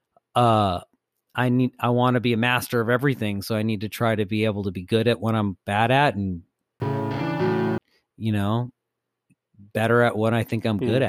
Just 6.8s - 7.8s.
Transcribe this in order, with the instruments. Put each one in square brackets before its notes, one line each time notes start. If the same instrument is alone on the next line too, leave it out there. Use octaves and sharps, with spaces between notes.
[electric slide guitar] A2 [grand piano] C#3
[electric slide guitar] D4
[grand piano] E3
[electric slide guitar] A2 [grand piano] F#3